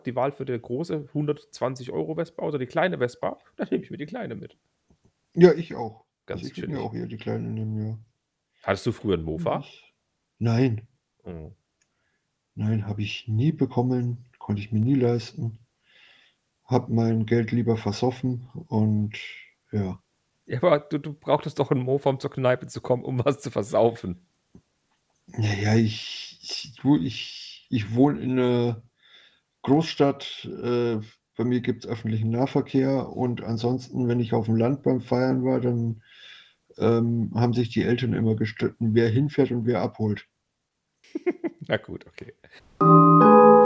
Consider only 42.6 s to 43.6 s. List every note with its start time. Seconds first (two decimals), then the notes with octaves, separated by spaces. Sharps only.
42.81 E3 D4 G4 C6 D#6
43.21 A3 G#4 B4 G#5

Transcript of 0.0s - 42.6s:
die Wahl für die große 120 Euro Vespa oder die kleine Vespa, dann nehme ich mir die kleine mit. Ja, ich auch. Ganz also ich chillig. mir auch hier die kleinen nehmen, ja. Hattest du früher einen Mofa? Ich- Nein, Mhm. nein, habe ich nie bekommen, konnte ich mir nie leisten. Hab mein Geld lieber versoffen und ja. Ja, aber du, du brauchtest doch einen Mofa, um zur Kneipe zu kommen, um was zu versaufen. Naja, ich, ich, ich, ich wohne in einer Großstadt. Äh, bei mir gibt es öffentlichen Nahverkehr und ansonsten, wenn ich auf dem Land beim Feiern war, dann ähm, haben sich die Eltern immer gestritten, wer hinfährt und wer abholt. Na gut, okay.